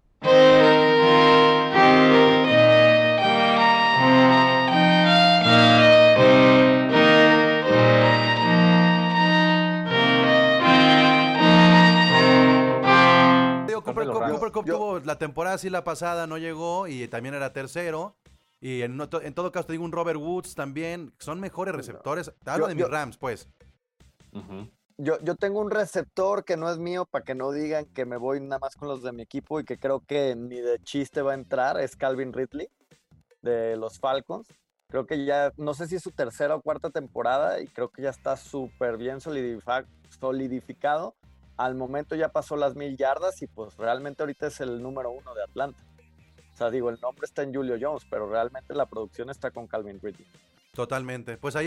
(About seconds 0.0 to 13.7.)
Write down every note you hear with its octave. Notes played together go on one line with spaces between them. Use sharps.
D#3 C4 D#4 C5
A#4
D#3 C4 F4
D#3 C4 F4 G4
A#4
A#2 A#3 D#4 D#5
D#3 G3 A#3 G5
A#5
C3 F3 C4
A#5
F3 D#4 G5
F5
A#2 A#3 D#4 F5
D#5
C3 G3 D#4 C5
D#3 A#3 D#4 A#4
A#4
A#2 G3 D#4 C5
A#5
F3 A#3 D#4 A#5
F3 D#4 A#5
C3 D#3 A#3 A#4
D#5
D#3 C4 F4 G5
F3 A#3 D#4 A#5
A#5
C3 D#3 C4
C3 F3 C4 G4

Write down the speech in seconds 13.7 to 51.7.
digo, Cooper Cup? Cooper Cup tuvo la temporada así la pasada, no llegó y también era tercero. Y en, otro- en todo caso te digo un Robert Woods también, son mejores receptores. Te hablo Yo- de mis yo- Rams, pues. Yo, yo tengo un receptor que no es mío para que no digan que me voy nada más con los de mi equipo y que creo que ni de chiste va a entrar. Es Calvin Ridley de los Falcons. Creo que ya, no sé si es su tercera o cuarta temporada y creo que ya está súper bien solidificado. Al momento ya pasó las mil yardas y pues realmente ahorita es el número uno de Atlanta. O sea, digo, el nombre está en Julio Jones, pero realmente la producción está con Calvin Ridley. Totalmente. Pues ahí